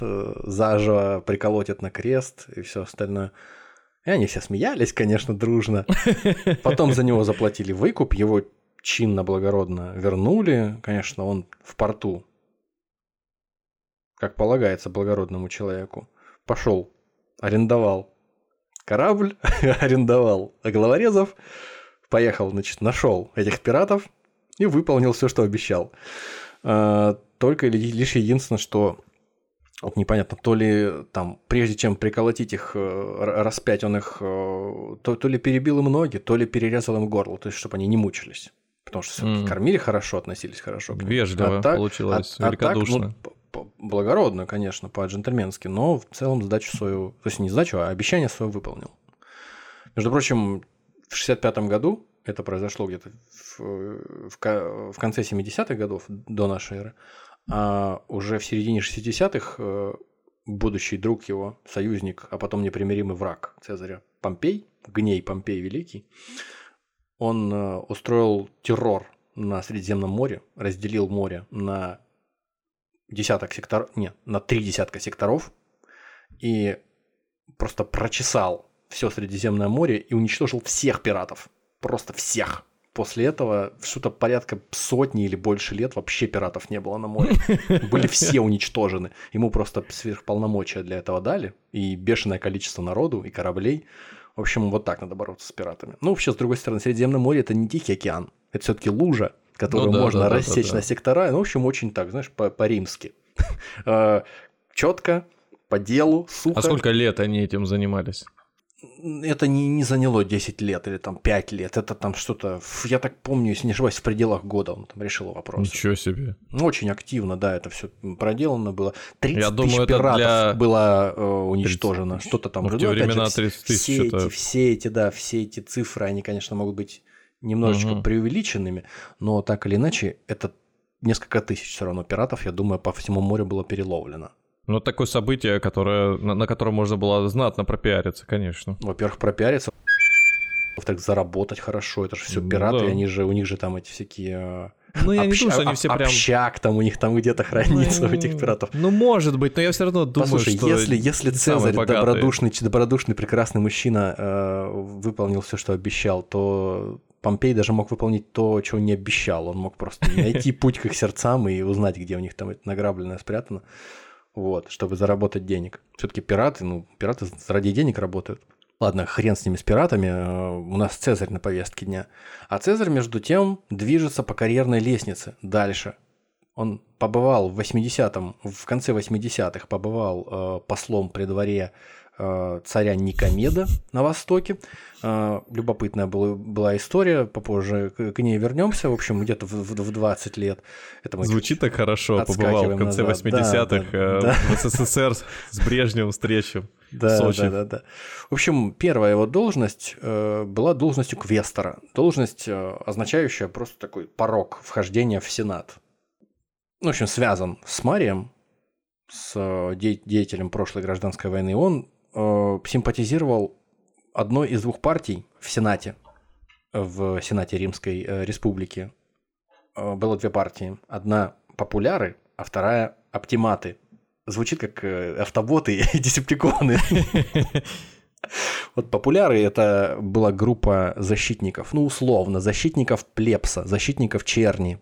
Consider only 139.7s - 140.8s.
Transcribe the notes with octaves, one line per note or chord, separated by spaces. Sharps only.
G#6
D7
D7